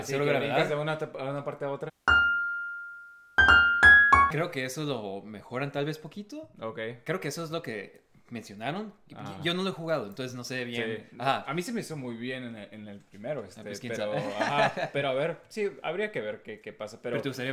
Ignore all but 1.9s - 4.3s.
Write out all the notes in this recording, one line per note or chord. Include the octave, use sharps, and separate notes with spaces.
F6
G6
F6
G#6
C#6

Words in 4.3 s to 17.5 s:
creo que eso lo mejoran tal vez poquito. Ok. Creo que eso es lo que mencionaron. Y Ajá. Yo no lo he jugado, entonces no sé bien. Sí. Ajá. A mí se me hizo muy bien en el, en el primero, este, pues, quién pero, ajá, pero a ver, sí, habría que ver qué, qué pasa, ¿Pero te gustaría